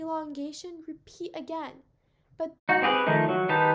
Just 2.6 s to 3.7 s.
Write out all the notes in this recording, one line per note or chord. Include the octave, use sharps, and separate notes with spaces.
D#4 F#4
C4 G4 G#4 B4
D#3 F3 A3 D#4
F#3
D#3 D#4 G4 B4 A5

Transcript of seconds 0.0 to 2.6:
elongation repeat again, but